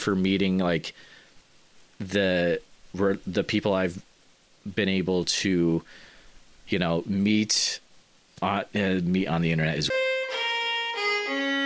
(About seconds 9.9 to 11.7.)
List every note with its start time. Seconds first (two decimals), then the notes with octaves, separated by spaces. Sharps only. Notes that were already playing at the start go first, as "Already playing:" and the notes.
Already playing: C5
10.30 A#4
10.95 G#4
11.28 C#4